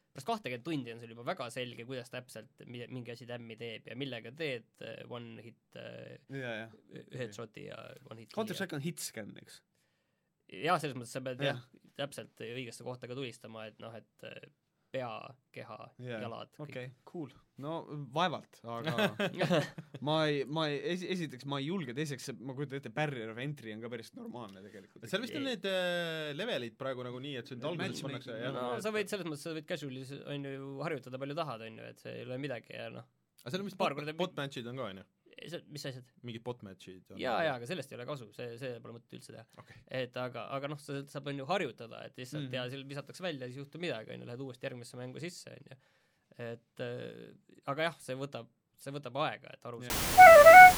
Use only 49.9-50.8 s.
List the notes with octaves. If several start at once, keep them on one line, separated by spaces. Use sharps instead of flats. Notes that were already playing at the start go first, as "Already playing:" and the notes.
F#5
E5
D5
E5
F#5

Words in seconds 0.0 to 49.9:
pärast kahtekümmet tundi on sul juba väga selge, kuidas täpselt mi- mingi asi tämmi teeb ja millega teed äh, one hit äh, ja, ja. headshot'i ja one hit Counter Strike on hitscan, eks? jah, selles mõttes sa pead Jah. jah, täpselt õigesse kohta ka tulistama, et noh, et äh, pea, keha, Jaa, jalad, okei okay,, cool. no vaevalt, aga ma ei, ma ei, esi-, esiteks ma ei julge, teiseks ma kujutan ette, barrier of entry on ka päris normaalne tegelikult. seal vist on need äh, levelid praegu nagu nii, et sind alguses pannakse jah. no sa võid selles mõttes, sa võid casual'is on ju harjutada palju tahad, on ju, et see ei ole midagi ja noh, aga seal on vist paar bot, korda- bot match'id on ka, on ju? see, mis asjad? mingid bot match'id on jaa, jaa, aga sellest ei ole kasu, see, see pole mõtet üldse teha. okei, et aga, aga noh, sa saab on ju harjutada, et lihtsalt mm. -hmm. ja seal visatakse välja, siis ei juhtu midagi, on ju, lähed uuesti järgmisse mängu sisse, on ju. et äh, aga jah, see võtab, see võtab aega, et aru Jaa.